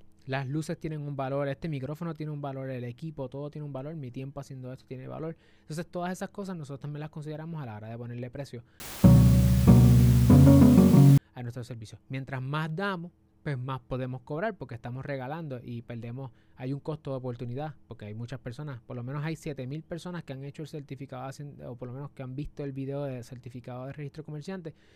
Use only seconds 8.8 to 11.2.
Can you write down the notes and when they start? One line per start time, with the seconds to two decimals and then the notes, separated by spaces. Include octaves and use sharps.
9.04 C#2 B2 D#3 F#3
9.67 C#2 B2 F#3 A#3
10.30 F2 C#3 G#3 B3
10.46 A#3 C#4
10.61 G#3 B3
10.77 F#3 A#3
10.93 D#3 F#3
10.97 C#3